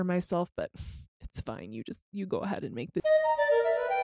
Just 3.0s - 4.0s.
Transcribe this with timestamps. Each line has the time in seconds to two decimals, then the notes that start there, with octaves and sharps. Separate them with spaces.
3.04 D#5
3.24 A#5
3.37 D5
3.51 A#4
3.64 E5
3.76 B4
3.90 G5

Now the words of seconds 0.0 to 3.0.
myself, but it's fine. You just you go ahead and make the